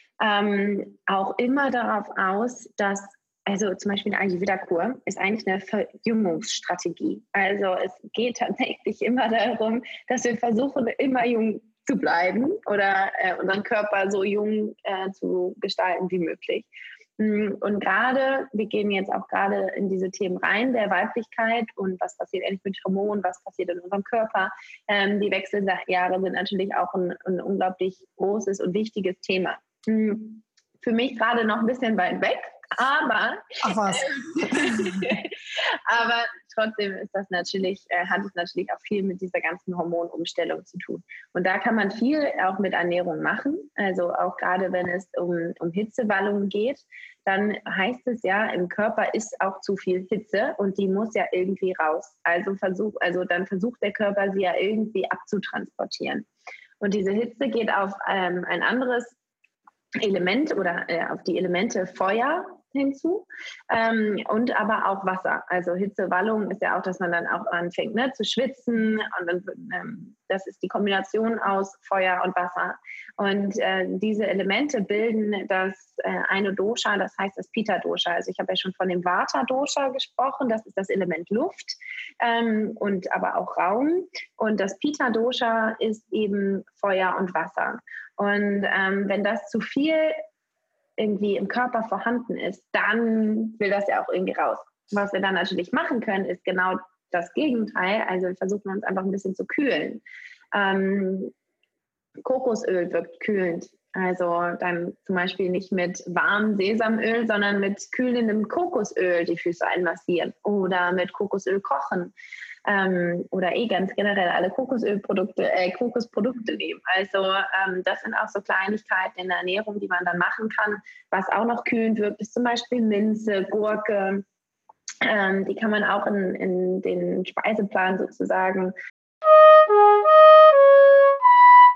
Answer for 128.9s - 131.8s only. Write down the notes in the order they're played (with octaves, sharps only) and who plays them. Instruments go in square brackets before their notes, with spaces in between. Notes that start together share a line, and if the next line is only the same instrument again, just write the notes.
[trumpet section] D#5
G#4
D#5
C#5
B5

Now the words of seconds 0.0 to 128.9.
ähm, auch immer darauf aus, dass also zum Beispiel eine Ayurveda-Kur ist eigentlich eine Verjüngungsstrategie. Also es geht tatsächlich immer darum, dass wir versuchen, immer jung zu bleiben oder äh, unseren Körper so jung äh, zu gestalten wie möglich. Mm, und gerade, wir gehen jetzt auch gerade in diese Themen rein, der Weiblichkeit und was passiert eigentlich mit Hormonen, was passiert in unserem Körper. Ähm, die Wechseljahre sind natürlich auch ein, ein unglaublich großes und wichtiges Thema. Hm, für mich gerade noch ein bisschen weit weg, aber, aber trotzdem ist das natürlich, äh, hat es natürlich auch viel mit dieser ganzen Hormonumstellung zu tun. Und da kann man viel auch mit Ernährung machen. Also auch gerade wenn es um, um Hitzewallungen geht, dann heißt es ja, im Körper ist auch zu viel Hitze und die muss ja irgendwie raus. Also versuch, also dann versucht der Körper sie ja irgendwie abzutransportieren. Und diese Hitze geht auf ähm, ein anderes Element oder äh, auf die Elemente Feuer hinzu ähm, und aber auch Wasser. Also Hitzewallung ist ja auch, dass man dann auch anfängt ne, zu schwitzen und dann, ähm, das ist die Kombination aus Feuer und Wasser. Und äh, diese Elemente bilden das äh, eine Dosha, das heißt das Pita Dosha. Also ich habe ja schon von dem Vata Dosha gesprochen, das ist das Element Luft ähm, und aber auch Raum. Und das Pita Dosha ist eben Feuer und Wasser. Und ähm, wenn das zu viel irgendwie im Körper vorhanden ist, dann will das ja auch irgendwie raus. Was wir dann natürlich machen können, ist genau das Gegenteil. Also wir versuchen uns einfach ein bisschen zu kühlen. Ähm, Kokosöl wirkt kühlend Also dann zum Beispiel nicht mit warmem Sesamöl, sondern mit kühlendem Kokosöl die Füße einmassieren oder mit Kokosöl kochen ähm, oder eh ganz generell alle Kokosölprodukte, äh, Kokosprodukte nehmen. Also ähm, das sind auch so Kleinigkeiten in der Ernährung, die man dann machen kann. Was auch noch kühlend wirkt, ist zum Beispiel Minze, Gurke, ähm, die kann man auch in, in den Speiseplan sozusagen